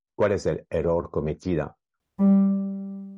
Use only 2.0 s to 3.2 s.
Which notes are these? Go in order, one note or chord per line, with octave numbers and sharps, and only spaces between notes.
G3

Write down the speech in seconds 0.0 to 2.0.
cuál es el error cometido